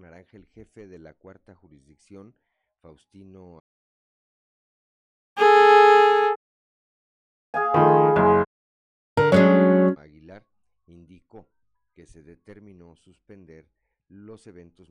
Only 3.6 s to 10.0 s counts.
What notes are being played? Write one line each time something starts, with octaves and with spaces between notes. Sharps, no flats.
G#4 A4
G#4 F5 G#5
D#3 F3 A3 B5 C6
F#1 G#3
D3 A#4
F#3 G#3 C#4 D4